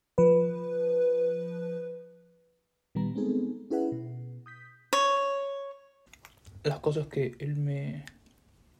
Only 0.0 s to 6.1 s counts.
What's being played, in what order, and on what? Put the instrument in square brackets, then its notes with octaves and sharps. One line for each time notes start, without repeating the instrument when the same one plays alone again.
[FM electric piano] F3 B4
A#2 D#3 G3 B3 A#5
G#3 B3 C4 D#4 G#4 A4
C#4 E4 G#4 B4 E5 F#5
B2
D#6 G6 B6
[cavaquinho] C#5